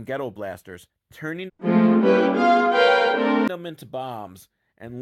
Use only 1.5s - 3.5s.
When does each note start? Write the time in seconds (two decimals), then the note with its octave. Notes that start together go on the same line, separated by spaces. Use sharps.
1.63 F3 G#3 A3 C4 F4
2.01 G3 A#3 C#4 E4 G4 B4
2.35 B3 F4 G#4 F5
2.72 A#4 B4 C#5 F5 G5
3.13 A3 C4 D4 A4 A#4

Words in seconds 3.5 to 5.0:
them into bombs, and